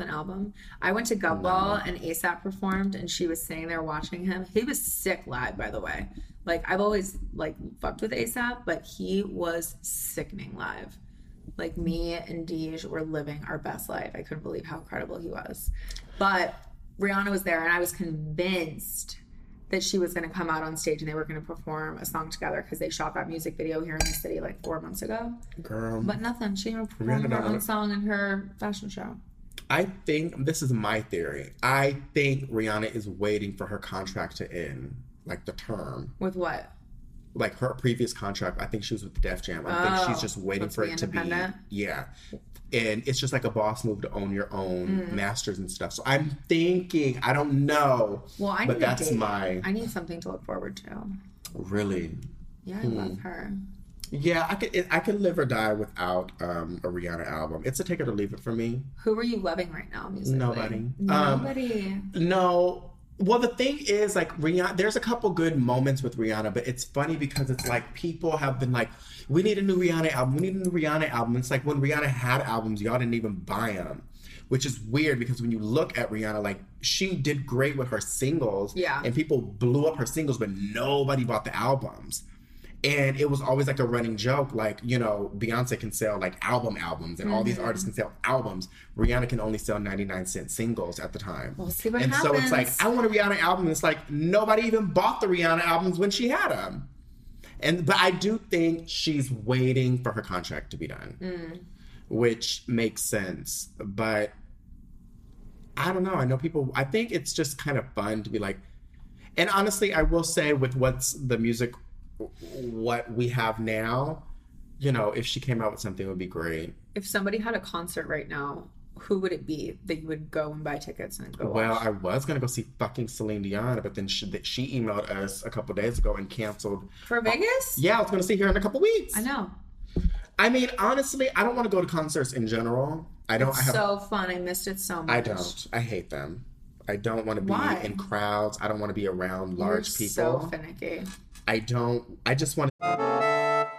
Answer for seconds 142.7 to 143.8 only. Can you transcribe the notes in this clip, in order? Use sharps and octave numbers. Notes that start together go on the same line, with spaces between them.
A2 D3 F3 F5 D#6
C3 A#3 C#4 A4
D3 A4 E5 E6